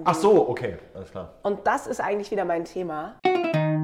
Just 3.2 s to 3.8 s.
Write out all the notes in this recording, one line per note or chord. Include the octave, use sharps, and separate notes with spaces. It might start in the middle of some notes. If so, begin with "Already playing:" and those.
F#4
F4
E4
D#3 D#4